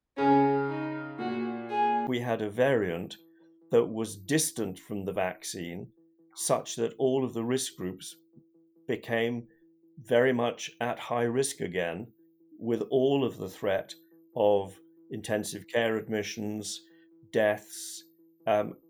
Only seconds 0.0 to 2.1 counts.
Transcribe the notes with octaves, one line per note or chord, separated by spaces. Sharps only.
C#3 C#4
D#4
A#2 F#4
G#4